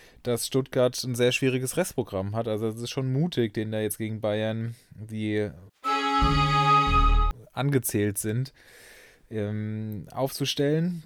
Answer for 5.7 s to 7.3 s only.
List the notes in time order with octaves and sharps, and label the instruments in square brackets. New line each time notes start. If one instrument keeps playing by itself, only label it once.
[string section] C#4 G#4 [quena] E6
[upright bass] D3 [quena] D#6
[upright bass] D#1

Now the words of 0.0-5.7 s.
dass Stuttgart ein sehr schwieriges Restprogramm hat. Also es ist schon mutig, den da jetzt gegen Bayern, die